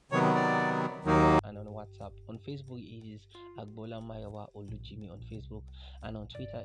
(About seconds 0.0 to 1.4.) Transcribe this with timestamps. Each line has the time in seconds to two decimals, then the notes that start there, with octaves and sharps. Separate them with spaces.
0.12 C3 D#3 F#3 B3 C#5
0.35 D5
1.05 D#2 D#3 F#3 A#3 D#4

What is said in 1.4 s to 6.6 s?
and on whatsapp. On facebook it is agbola mayowa olujimi on facebook and on twitter